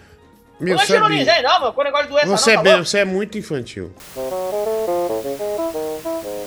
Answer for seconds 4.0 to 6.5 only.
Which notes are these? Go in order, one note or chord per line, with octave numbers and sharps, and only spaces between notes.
C3
F#3
G#3
A3
F3
A2
C#3
G#3
E4
D#3
E4
G#2